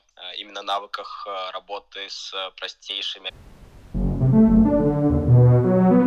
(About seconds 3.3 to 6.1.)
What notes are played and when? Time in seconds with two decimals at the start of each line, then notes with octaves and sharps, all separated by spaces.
3.94 F#1
4.20 C3
4.33 A3
4.48 F#1
4.65 D4
4.79 D3
5.10 D#2
5.27 B2
5.64 F#3
5.91 B3